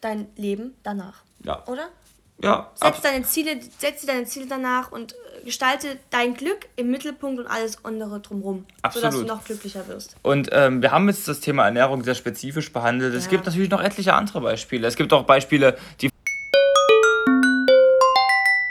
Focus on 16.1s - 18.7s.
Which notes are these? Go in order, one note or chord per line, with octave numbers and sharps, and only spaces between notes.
C#7
C#5
D#6
A4
F6
C4
F#6
C5
C6
G5
B6
B6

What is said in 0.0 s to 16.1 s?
dein Leben danach. Ja. Oder? Ja. Setz deine Ziele, setze deine Ziele danach und äh, gestalte dein Glück im Mittelpunkt und alles andere drumherum, Absolut. sodass du noch glücklicher wirst. Und ähm, wir haben jetzt das Thema Ernährung sehr spezifisch behandelt. Es ja. gibt natürlich noch etliche andere Beispiele. Es gibt auch Beispiele, die